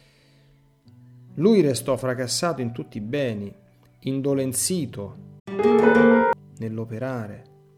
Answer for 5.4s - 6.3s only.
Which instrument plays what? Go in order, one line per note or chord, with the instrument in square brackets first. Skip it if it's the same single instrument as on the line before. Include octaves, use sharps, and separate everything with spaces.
[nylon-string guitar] G3
[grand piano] G#4
[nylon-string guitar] A#3
[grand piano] A4
[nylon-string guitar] D#2 [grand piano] B4
[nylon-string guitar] A#3 [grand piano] C5
[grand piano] A#4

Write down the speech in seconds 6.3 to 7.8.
nell'operare,